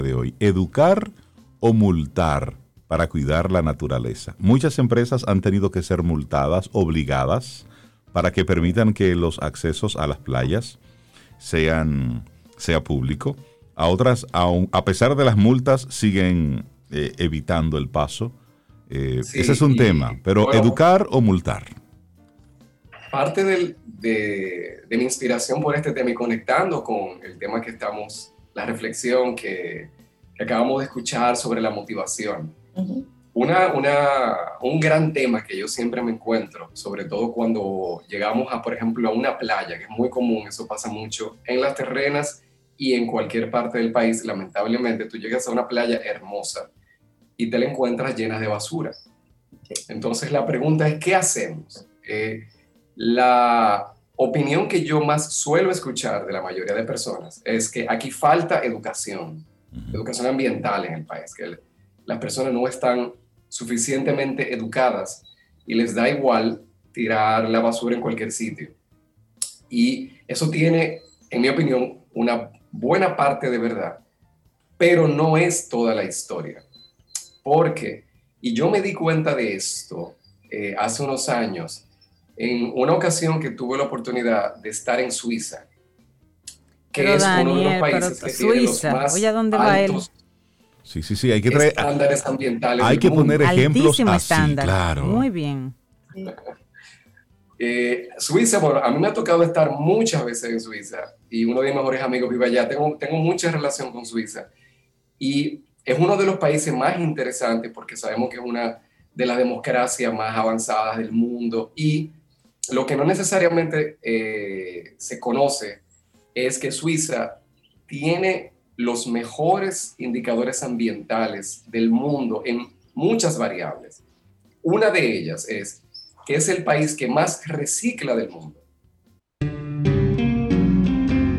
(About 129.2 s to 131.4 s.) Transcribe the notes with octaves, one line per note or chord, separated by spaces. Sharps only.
D3
G#1 G#2 C#3 G3
C2 A#3
B1 E3 F#3 C#4
G1 B2 C4
F#1 D2 A2 C4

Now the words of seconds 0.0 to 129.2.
de hoy, educar o multar para cuidar la naturaleza. Muchas empresas han tenido que ser multadas, obligadas, para que permitan que los accesos a las playas sean sea público. A otras, a pesar de las multas, siguen eh, evitando el paso. Eh, ese es un tema, pero educar o multar. Parte de, mi inspiración por este tema y conectando con el tema que estamos, la reflexión que, acabamos de escuchar sobre la motivación. una, un gran tema que yo siempre me encuentro, sobre todo cuando llegamos a, por ejemplo, a una playa, que es muy común, eso pasa mucho en las terrenas y en cualquier parte del país, lamentablemente, tú llegas a una playa hermosa y te la encuentras llena de basura. Entonces la pregunta es, ¿qué hacemos? Eh, la opinión que yo más suelo escuchar de la mayoría de personas es que aquí falta educación, educación ambiental en el país, que las personas no están suficientemente educadas y les da igual tirar la basura en cualquier sitio. Y eso tiene, en mi opinión, una buena parte de verdad, pero no es toda la historia. Porque, y yo me di cuenta de esto eh, hace unos años, en una ocasión que tuve la oportunidad de estar en Suiza, que es uno de los países que tiene los más Oye, ¿dónde va él? Sí, sí, sí, hay que traer estándares ambientales. Hay que poner ejemplos así, claro. Muy bien. Eh, Suiza, bueno, a mí me ha tocado estar muchas veces en Suiza y uno de mis mejores amigos vive allá. Tengo, tengo mucha relación con Suiza y es uno de los países más interesantes porque sabemos que es una de las democracias más avanzadas del mundo y lo que no necesariamente eh, se conoce es que Suiza tiene los mejores indicadores ambientales del mundo en muchas variables. Una de ellas es es el país que más recicla del mundo.